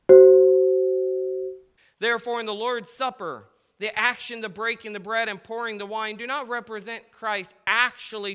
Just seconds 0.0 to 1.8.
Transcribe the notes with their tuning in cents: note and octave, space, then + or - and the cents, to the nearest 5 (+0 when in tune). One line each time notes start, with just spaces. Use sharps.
F#4 +35 C5 +0